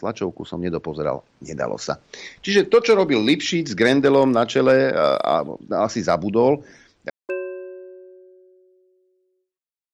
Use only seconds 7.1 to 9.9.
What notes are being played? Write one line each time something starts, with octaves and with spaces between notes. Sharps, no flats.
F#4 C#5 G6 E7